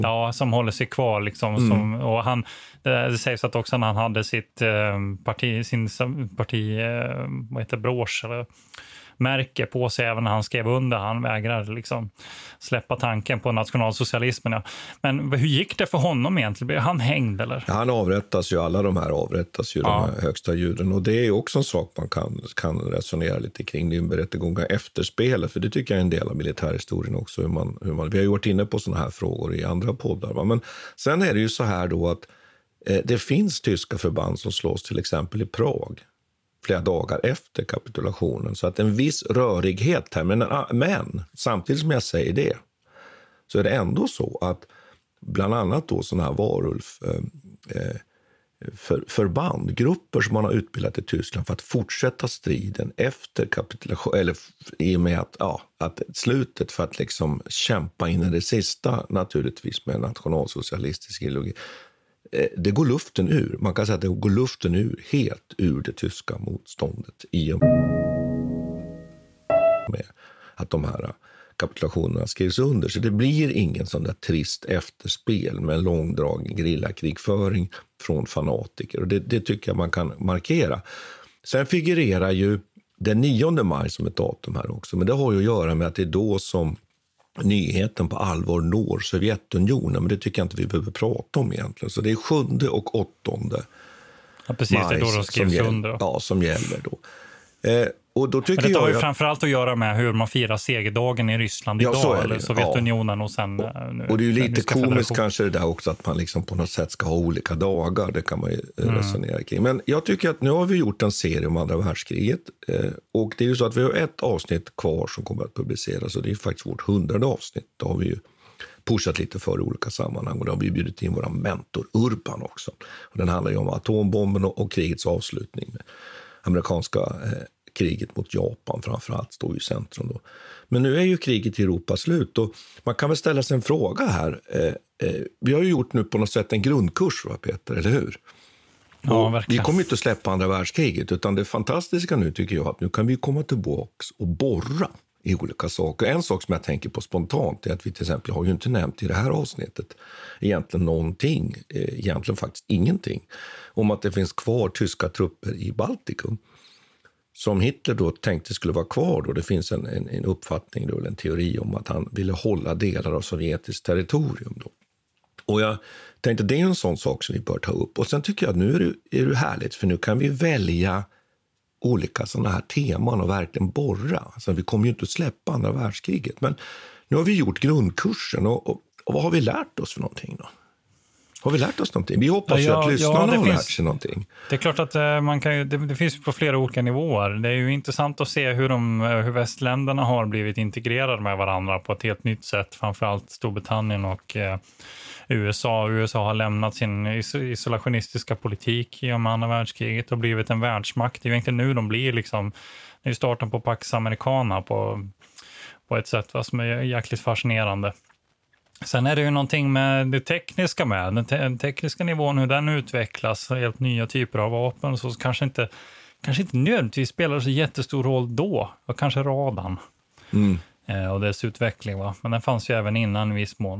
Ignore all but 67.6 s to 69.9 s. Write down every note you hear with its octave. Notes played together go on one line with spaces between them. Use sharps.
F#1 E2 C#3 D#5
E5